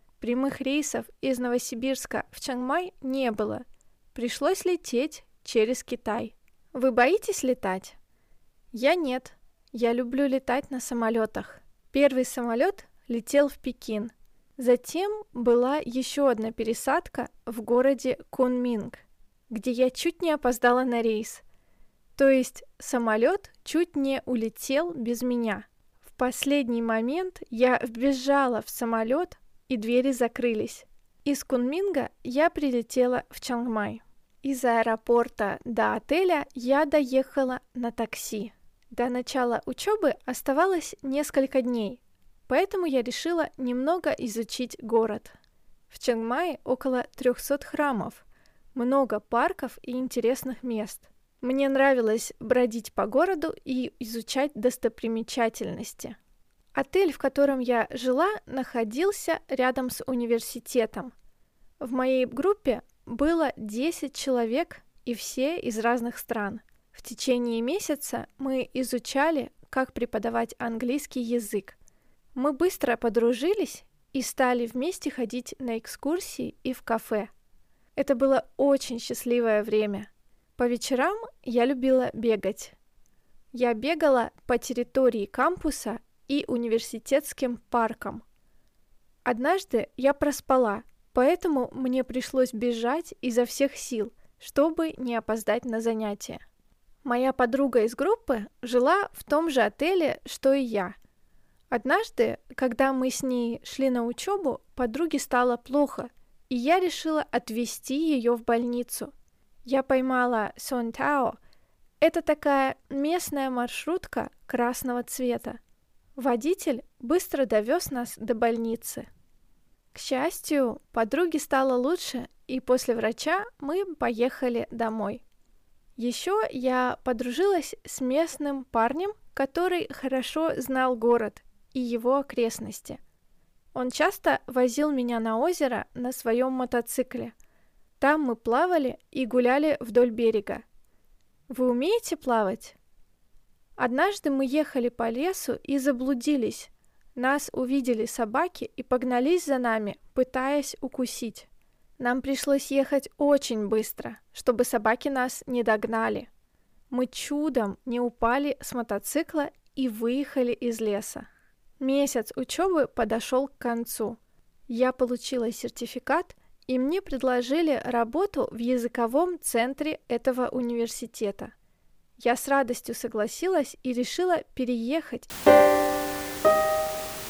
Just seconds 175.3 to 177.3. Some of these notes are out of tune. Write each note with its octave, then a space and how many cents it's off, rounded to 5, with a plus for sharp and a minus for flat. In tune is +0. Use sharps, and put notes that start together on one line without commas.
D4 +0 G4 -10 C5 +0
G4 +0 D#5 +10